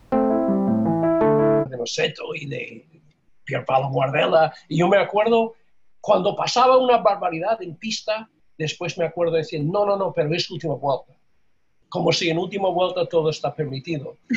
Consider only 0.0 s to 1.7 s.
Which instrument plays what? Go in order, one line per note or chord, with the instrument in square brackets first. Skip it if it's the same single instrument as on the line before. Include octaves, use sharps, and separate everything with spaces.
[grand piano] A3 [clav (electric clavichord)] C4
[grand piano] E4
G3
A2
E3
E4
[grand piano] D3 [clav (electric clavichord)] A3
[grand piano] E4